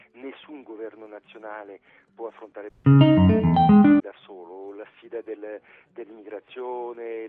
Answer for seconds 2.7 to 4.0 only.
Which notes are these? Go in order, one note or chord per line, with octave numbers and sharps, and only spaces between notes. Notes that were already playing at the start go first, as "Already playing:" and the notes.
C#3
D#4
F#2
A3
E2
G5
G#3
D4